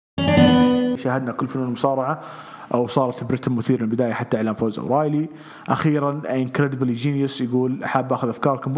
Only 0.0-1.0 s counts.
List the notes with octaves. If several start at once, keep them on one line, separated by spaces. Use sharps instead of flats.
C#4
D4
B3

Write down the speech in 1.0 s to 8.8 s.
شاهدنا كل فنون المصارعه أو صارت برتم مثير من البدايه حتى إعلان فوز أورايلي. أخيرا انكريدبلي جينيوس يقول حاب أخذ أفكاركم.